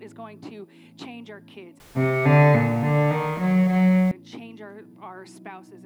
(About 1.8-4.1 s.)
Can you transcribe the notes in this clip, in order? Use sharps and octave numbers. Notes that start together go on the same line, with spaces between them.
C3
D3
A#2
D3
D#3
F#3
F#3